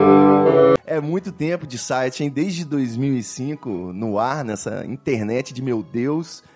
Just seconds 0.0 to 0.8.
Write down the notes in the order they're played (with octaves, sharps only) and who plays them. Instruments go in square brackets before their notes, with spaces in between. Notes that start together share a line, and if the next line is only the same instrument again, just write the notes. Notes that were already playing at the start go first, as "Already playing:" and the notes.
Already playing: [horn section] G2 D3 G3
C#3 E3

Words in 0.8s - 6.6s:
É muito tempo de site, hein? Desde 2005 no ar, nessa internet de meu Deus.